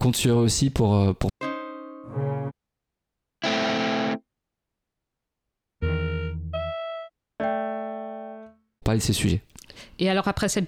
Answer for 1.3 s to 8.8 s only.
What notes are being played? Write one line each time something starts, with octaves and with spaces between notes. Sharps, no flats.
C#4 D#4 C5
A#2 C#3
A3 C4 E4
E2 D#3 A#4
E5
A3 D5 G5